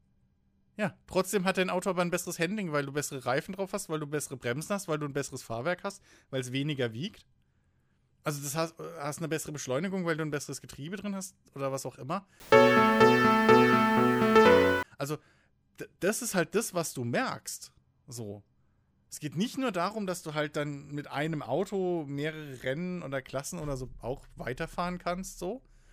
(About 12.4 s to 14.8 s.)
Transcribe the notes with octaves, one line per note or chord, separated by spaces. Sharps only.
B2 A4 C#5
A3
B2 A4
A3
B2 A4
A3
B2
A3
A4
F#2 B4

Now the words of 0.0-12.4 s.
Ja, trotzdem hat dein Auto aber ein besseres Handling, weil du bessere Reifen drauf hast, weil du bessere Bremsen hast, weil du ein besseres Fahrwerk hast, weil es weniger wiegt. Also das hast, hast eine bessere Beschleunigung, weil du ein besseres Getriebe drin hast oder was auch immer.